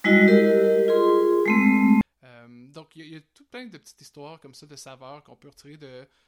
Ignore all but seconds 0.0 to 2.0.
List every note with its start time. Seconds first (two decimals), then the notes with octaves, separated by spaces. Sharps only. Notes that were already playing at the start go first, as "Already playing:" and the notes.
0.04 G3 G#3 E4 F#4 D#5
0.28 G4 A#4 D#5
0.88 F4 G#4 C6
1.46 G#3 A3 C4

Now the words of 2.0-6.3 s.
Euh, donc, il y, a tout plein de petites histoires comme ça de saveurs qu'on peut retirer de,